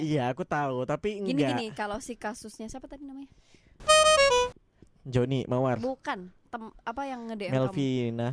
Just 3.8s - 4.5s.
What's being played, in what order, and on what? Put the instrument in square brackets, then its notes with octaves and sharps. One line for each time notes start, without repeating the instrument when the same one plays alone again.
[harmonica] D#5
D#5
C#5
B4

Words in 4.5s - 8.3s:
Joni Mawar, Bukan tem apa yang nge-DM kamu? Melvina.